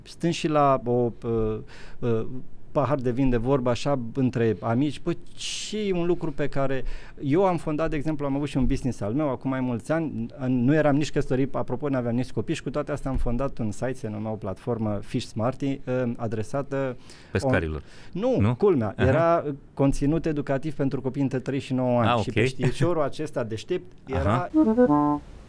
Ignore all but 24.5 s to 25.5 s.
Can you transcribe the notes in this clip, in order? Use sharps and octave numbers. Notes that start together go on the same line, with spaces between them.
D#4
A3
B3
D3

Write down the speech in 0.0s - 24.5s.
stând și la o uh, uh, pahar de vin de vorbă așa între amici, păi și un lucru pe care eu am fondat, de exemplu, am avut și un business al meu acum mai mulți ani, nu eram nici căsătorit, apropo, nu aveam nici copii și cu toate astea am fondat un site, se numea o platformă Fish Smarty, ă, adresată pescarilor. On... Nu, nu, culmea, uh-huh. era conținut educativ pentru copii între 3 și 9 ani ah, și okay. peștișorul acesta deștept era, uh-huh.